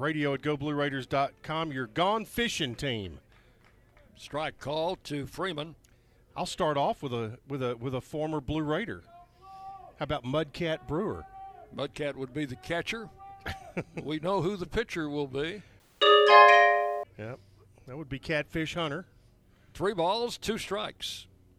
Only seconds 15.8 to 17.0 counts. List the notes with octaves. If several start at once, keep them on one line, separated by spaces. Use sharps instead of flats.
G#4 C#5 D5 D6 D#6 F7
D5 F5 G#5 C6 G#6 A6
A#6 D7 D#7 G7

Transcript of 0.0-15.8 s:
Radio at goblueraiders.com. Your gone fishing team. Strike call to Freeman. I'll start off with a with a with a former Blue Raider. How about Mudcat Brewer? Mudcat would be the catcher. we know who the pitcher will be.